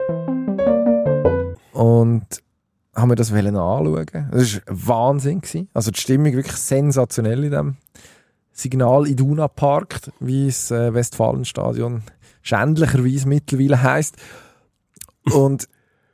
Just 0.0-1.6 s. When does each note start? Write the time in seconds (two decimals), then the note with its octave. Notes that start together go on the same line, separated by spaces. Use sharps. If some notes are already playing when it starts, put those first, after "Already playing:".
Already playing: C5
0.09 E3
0.28 C4
0.48 G3
0.58 C#5
0.67 A#3 D5
0.86 A#3 D5
1.06 D3 C5
1.24 F2 B4